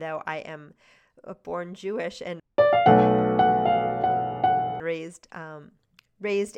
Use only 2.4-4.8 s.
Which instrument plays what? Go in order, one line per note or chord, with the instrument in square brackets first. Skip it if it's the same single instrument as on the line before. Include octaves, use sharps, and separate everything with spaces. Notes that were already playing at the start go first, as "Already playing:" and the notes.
[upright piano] D5
F5
B1 B2 A3 F#5
F#5
F5
F#5
F#5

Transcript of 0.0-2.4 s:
though i am born jewish and